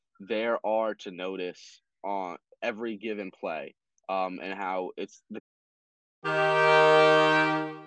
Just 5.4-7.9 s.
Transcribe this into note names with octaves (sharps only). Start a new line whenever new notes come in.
D#3 G4